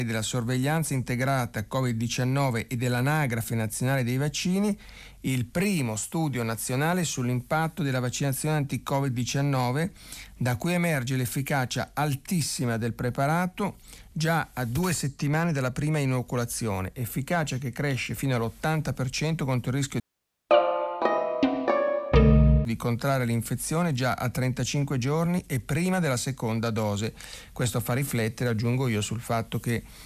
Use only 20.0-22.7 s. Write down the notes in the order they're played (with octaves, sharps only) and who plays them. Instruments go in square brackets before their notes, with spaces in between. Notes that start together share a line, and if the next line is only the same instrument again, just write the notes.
[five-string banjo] F3 [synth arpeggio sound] D5 F5
[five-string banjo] E3 D#5
[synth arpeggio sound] C4 F#5
[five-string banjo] C#5 D5
[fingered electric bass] B1 D3 A3 [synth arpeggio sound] A#3 A4 [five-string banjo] D#5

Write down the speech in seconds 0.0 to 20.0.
della sorveglianza integrata Covid-19 e dell'Anagrafe Nazionale dei Vaccini il primo studio nazionale sull'impatto della vaccinazione anti-Covid-19 da cui emerge l'efficacia altissima del preparato già a due settimane dalla prima inoculazione, efficacia che cresce fino all'80% contro il rischio